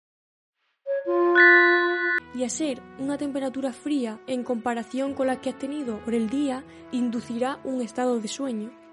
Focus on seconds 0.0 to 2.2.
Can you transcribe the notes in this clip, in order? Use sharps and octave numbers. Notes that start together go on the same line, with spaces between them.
C#5
F4
F#6 A6 B6